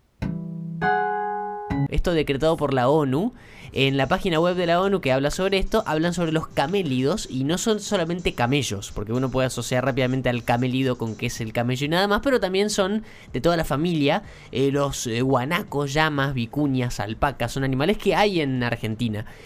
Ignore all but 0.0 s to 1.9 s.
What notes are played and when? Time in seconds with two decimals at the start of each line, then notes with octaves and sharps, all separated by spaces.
0.22 E3 G3
0.82 G3 G#4 F#5 C6
1.70 C#2 D3 B5